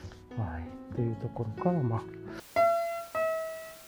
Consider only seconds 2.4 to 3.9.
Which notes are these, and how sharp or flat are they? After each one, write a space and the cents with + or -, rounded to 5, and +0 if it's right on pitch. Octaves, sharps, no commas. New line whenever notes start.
E5 +45
E5 -40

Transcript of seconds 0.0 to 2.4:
はい。というところから、まあ、